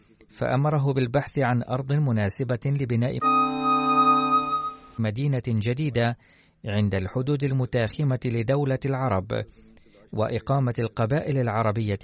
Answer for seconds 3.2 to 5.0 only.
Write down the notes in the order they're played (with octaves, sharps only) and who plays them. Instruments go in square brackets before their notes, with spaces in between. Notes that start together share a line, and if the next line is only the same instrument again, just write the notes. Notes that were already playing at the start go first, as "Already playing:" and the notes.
[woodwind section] D3 C4 D#6